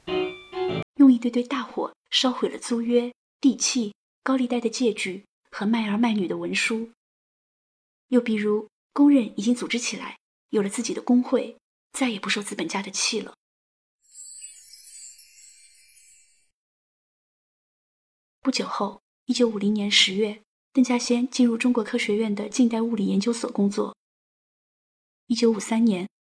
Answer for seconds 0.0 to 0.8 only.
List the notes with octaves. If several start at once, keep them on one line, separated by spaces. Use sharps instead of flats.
D#3 F#3 D#4 F4 F#4 D#5
D6
F4 F#4 G#5 A5
A1 A2 C3 C4 D4 D6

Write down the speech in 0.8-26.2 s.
用一堆堆大火烧毁了租约、地契、高利贷的借据和卖儿卖女的文书。又比如，工人已经组织起来，有了自己的工会，再也不受资本家的气了。不久后，一九五零年十月，邓稼先进入中国科学院的近代物理研究所工作。一九五三年，